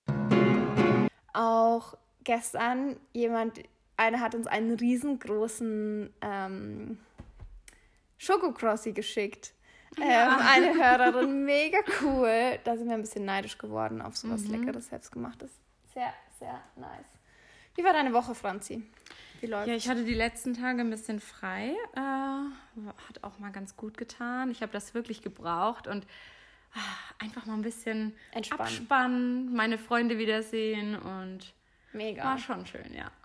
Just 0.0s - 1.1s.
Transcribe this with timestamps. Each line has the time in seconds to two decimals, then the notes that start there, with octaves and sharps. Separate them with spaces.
0.08 C#2
0.31 B2 G#3 C#4 F4
0.54 C#2
0.77 B2 G#3 C#4 F4